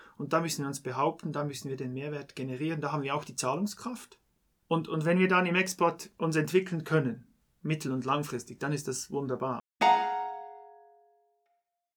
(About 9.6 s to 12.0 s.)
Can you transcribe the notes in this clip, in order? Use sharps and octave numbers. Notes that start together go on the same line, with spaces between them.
G#4 F5 F#5 A#5